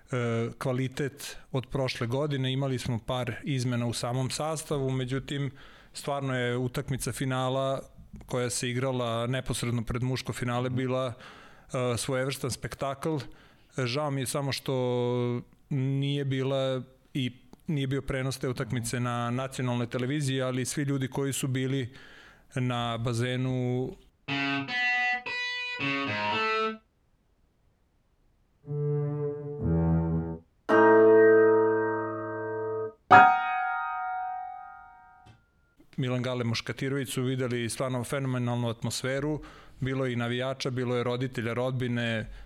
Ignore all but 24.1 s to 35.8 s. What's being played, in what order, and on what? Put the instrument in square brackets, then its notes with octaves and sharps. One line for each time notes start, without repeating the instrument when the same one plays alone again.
[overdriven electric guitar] C#3
B3
B4
C#3
G#2
A3
[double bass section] D3
E2
[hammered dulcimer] A2 D#4 A#5
[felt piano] F#5 G5 A#5 D#6 F6 G#6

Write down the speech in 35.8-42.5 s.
Milan Gale Moškatirović su videli stvarno fenomenalnu atmosferu, bilo je i navijača, bilo je roditelja, rodbine,